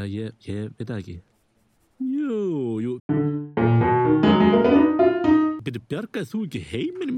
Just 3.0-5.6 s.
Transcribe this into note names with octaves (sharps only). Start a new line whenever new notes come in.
D3
A#2
B2
D#3
G#3
F#3
G#3
A#3
B3
D4
D#4
F4
D#4